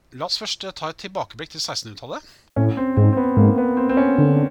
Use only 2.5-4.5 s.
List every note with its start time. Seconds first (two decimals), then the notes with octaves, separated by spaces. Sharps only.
2.56 A2 C#4
2.77 C4
2.96 G#2 C4
3.13 C4
3.17 B3
3.37 G#2 A#3
3.58 B3
3.77 C4
3.89 C4
3.97 C#4
4.18 D3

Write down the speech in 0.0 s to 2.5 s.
La oss først ta et tilbakeblikk til 1600-tallet.